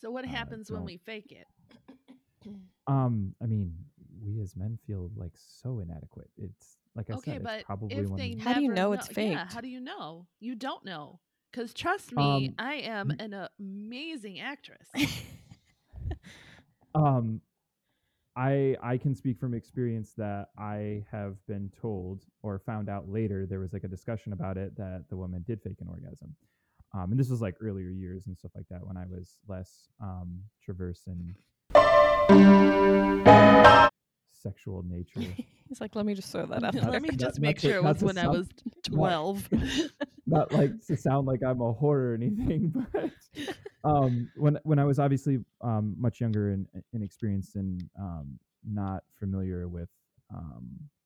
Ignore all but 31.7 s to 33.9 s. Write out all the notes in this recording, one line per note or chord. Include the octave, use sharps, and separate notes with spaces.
D5 E5 C6
G3 D4
A1 G#3 B4 D#5 G#5
D5 G#5 A#5 C6 E6 G6